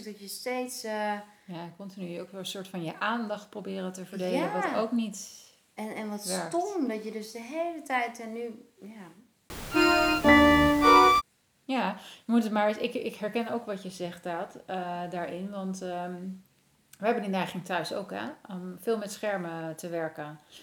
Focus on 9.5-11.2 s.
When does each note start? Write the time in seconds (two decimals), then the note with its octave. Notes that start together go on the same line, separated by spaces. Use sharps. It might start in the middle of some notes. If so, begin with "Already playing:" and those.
9.74 D#4 F4 F6 D#7
10.24 D#2 D4 D5 B6
10.82 F#4 A#4 B4 D6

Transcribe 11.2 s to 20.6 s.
Ja, je moet het maar eens... Ik, ik herken ook wat je zegt, Daad, eh, daarin. Want ehm, we hebben die neiging thuis ook, hè. Om veel met schermen te werken.